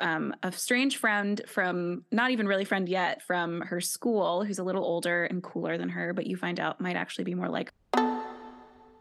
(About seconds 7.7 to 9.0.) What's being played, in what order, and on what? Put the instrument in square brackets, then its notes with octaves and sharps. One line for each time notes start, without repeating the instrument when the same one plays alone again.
[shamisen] B3 A4